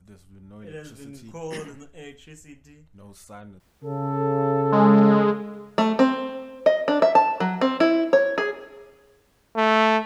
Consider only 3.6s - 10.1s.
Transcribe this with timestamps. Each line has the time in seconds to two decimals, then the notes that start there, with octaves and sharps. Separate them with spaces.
3.83 C#3 A4
4.72 G#3
5.78 A3
5.99 C4
6.66 D#5
6.88 D4
7.02 E5
7.15 A5
7.40 F#3
7.61 C4
7.80 E4
8.13 C#5
8.38 G#4
9.57 A3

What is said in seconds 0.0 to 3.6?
There's been no it has electricity, been cold and no electricity, no sun as